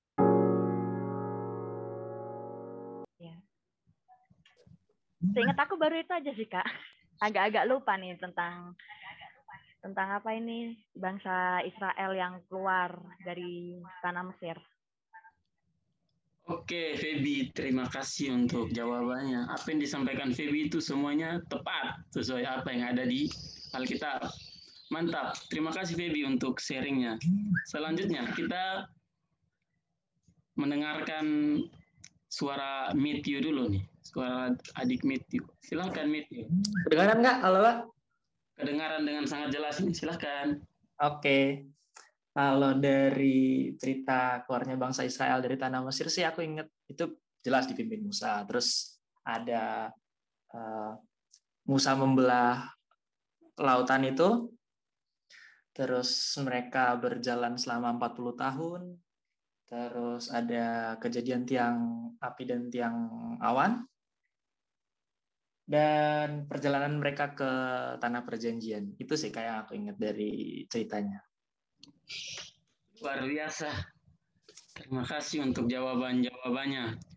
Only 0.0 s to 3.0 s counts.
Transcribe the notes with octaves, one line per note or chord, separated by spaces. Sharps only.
A#2 F#3 C#4 G#4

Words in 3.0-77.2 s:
ya? Seingat aku baru itu aja sih kak. Agak-agak lupa nih tentang tentang apa ini bangsa Israel yang keluar dari tanah Mesir. Oke, Feby, terima kasih untuk jawabannya. Apa yang disampaikan Feby itu semuanya tepat sesuai apa yang ada di Alkitab. Mantap. Terima kasih Feby untuk sharingnya. Selanjutnya kita mendengarkan suara Matthew dulu nih. Suara adik Matthew. Silahkan Matthew. Kedengaran nggak? Halo, Pak? Kedengaran dengan sangat jelas ini. Silahkan. Oke. Kalau dari cerita keluarnya bangsa Israel dari tanah Mesir sih aku ingat itu jelas dipimpin Musa. Terus ada eh, Musa membelah lautan itu. Terus mereka berjalan selama 40 tahun. Terus ada kejadian tiang api dan tiang awan. Dan perjalanan mereka ke tanah perjanjian. Itu sih kayak aku ingat dari ceritanya. Luar biasa. Terima kasih untuk jawaban-jawabannya,